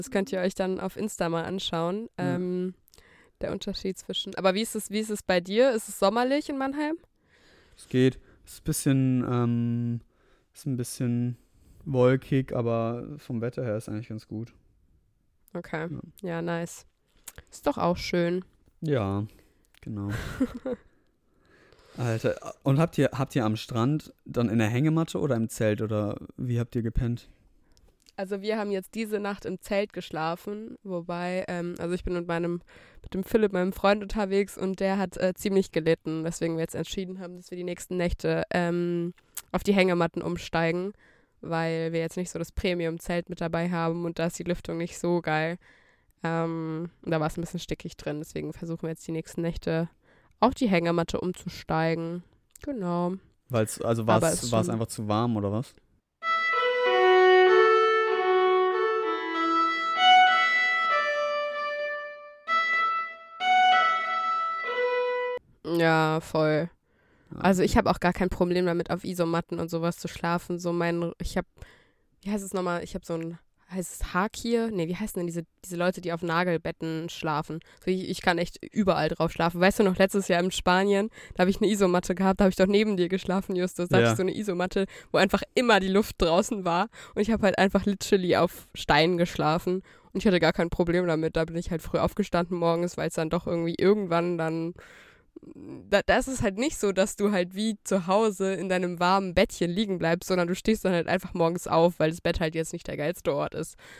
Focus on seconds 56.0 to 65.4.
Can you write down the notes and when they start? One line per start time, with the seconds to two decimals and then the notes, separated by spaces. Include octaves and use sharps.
56.23 E5
56.55 B4
56.86 F#4
57.48 A4
58.10 F#4
58.73 A4
59.05 E4
59.35 E5
59.97 F#5
60.29 E5
60.92 D5
61.53 D5
62.48 E5
63.41 F#5
63.72 E5
64.03 E5
64.66 B4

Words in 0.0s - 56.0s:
Das könnt ihr euch dann auf Insta mal anschauen. Ja. Ähm, der Unterschied zwischen. Aber wie ist es, wie ist es bei dir? Ist es sommerlich in Mannheim? Es geht. Es ist ein bisschen, ähm, ist ein bisschen wolkig, aber vom Wetter her ist eigentlich ganz gut. Okay. Ja, ja nice. Ist doch auch schön. Ja, genau. Alter, und habt ihr, habt ihr am Strand dann in der Hängematte oder im Zelt oder wie habt ihr gepennt? Also wir haben jetzt diese Nacht im Zelt geschlafen, wobei, ähm, also ich bin mit meinem, mit dem Philipp, meinem Freund unterwegs und der hat äh, ziemlich gelitten, weswegen wir jetzt entschieden haben, dass wir die nächsten Nächte ähm, auf die Hängematten umsteigen, weil wir jetzt nicht so das Premium-Zelt mit dabei haben und da ist die Lüftung nicht so geil. Ähm, da war es ein bisschen stickig drin, deswegen versuchen wir jetzt die nächsten Nächte auf die Hängematte umzusteigen. Genau. Weil's, also war es einfach zu warm oder was?